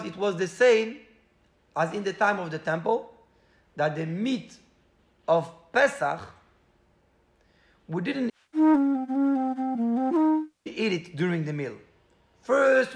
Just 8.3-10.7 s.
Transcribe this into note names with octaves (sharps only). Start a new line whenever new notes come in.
D#4
C#4
C4
C4
C#4
C4
C4
A#3
C4
F4
D#4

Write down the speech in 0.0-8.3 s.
it was the same as in the time of the temple, that the meat of Pesach we didn't